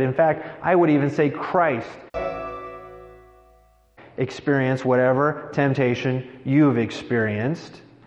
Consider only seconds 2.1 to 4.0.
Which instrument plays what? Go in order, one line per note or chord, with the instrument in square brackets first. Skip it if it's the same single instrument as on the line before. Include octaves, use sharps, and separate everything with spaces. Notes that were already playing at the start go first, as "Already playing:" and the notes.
[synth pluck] A1 B4 D6 [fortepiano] F#4 C#5 E5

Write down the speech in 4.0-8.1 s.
experienced whatever temptation you've experienced.